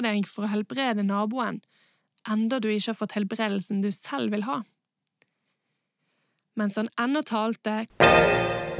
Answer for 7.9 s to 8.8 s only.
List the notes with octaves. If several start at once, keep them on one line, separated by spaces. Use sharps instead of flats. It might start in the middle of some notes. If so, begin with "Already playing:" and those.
A#1 D#2 F3 D#5 A5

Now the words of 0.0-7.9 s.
deg for å helbrede naboen, enda du ikke har fått helbredelsen du selv vil ha. Mens han ennå talte,